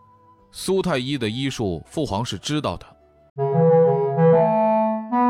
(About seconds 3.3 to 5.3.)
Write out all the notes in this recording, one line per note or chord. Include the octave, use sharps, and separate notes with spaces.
C#3
E3
E3
C#3
E3
A3
B3